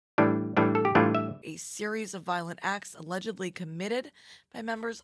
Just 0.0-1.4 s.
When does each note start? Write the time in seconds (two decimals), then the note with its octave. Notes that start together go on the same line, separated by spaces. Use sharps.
0.18 A2 E3 G3 D4
0.57 A2 E3 G3 D4
0.75 A4
0.85 G4
0.95 A2 E3 G3 D4 F4
1.15 E5